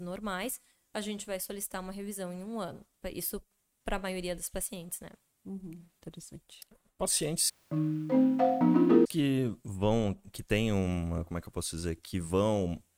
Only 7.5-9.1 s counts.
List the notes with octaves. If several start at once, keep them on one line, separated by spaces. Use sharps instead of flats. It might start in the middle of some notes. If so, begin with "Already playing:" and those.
D#3 D#4
A3 C4 C5
C5 F5 F#5
F3 B3 D#4
C#4 D4 F4
A3 B3 E4 F4 G#4 A#4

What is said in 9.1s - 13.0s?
que vão, que têm uma, como é que eu posso dizer, que vão